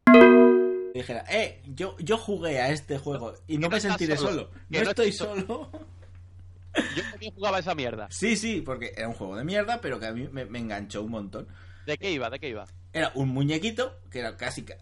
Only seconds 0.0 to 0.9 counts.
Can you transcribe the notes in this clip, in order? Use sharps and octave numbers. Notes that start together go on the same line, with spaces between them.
B3
A#4
F#4